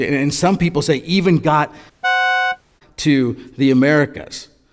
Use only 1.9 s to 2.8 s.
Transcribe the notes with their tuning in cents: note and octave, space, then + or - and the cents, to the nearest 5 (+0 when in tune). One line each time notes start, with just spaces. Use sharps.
C5 +0 F#5 +0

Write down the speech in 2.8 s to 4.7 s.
to the Americas